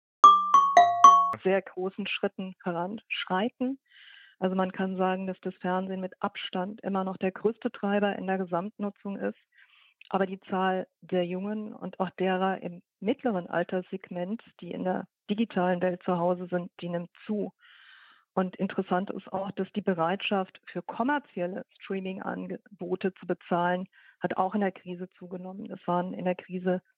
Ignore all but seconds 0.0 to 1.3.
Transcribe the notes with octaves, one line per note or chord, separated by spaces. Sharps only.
D6
C#6
F5
C#6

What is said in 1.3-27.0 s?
mit sehr großen Schritten voranschreiten. Also man kann sagen, dass das Fernsehen mit Abstand immer noch der größte Treiber in der Gesamtnutzung ist. Aber die Zahl der Jungen und auch derer im mittleren Alterssegment, die in der digitalen Welt zu Hause sind, die nimmt zu. Und interessant ist auch, dass die Bereitschaft für kommerzielle Streaming-Angebote zu bezahlen, hat auch in der Krise zugenommen. Es waren in der Krise